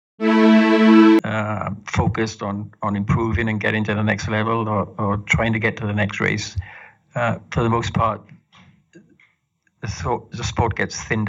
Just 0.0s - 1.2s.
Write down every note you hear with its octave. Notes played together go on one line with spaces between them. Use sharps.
A3 E4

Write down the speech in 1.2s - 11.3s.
uh, focused on on improving and getting to the next level, or, or trying to get to the next race, uh, for the most part, the, the sport gets thinned